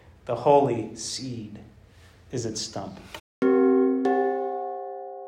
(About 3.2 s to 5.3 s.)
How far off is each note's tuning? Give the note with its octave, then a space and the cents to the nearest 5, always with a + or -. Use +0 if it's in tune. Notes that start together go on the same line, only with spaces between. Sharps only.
C4 +0 G4 -30 A#4 +25
G4 +20 C5 +30 F#5 -30